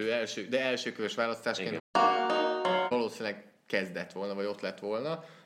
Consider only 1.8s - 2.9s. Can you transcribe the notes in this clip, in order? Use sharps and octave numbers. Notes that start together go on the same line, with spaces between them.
A#3 F#4
D#4
F#3 F4